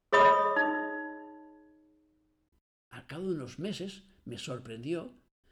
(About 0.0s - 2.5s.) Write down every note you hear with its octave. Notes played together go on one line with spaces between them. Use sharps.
G#4 C#5 D#5 B5 D#6
D#4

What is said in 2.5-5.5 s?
Al cabo de unos meses me sorprendió